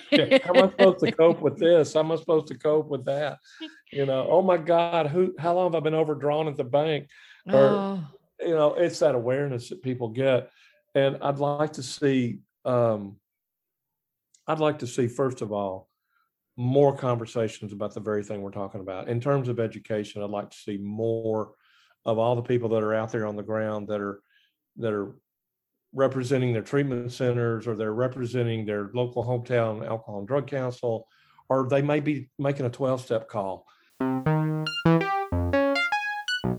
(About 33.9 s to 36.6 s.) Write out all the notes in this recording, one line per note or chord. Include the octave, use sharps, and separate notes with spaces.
C3
D#3
F6
E3
G4
F2
C#4
F5
G#5
F#6
B1